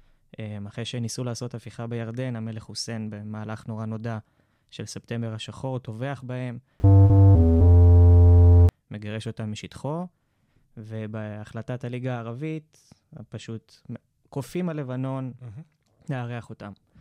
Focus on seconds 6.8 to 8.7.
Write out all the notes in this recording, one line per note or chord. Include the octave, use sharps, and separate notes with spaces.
G2
G2
E2
F2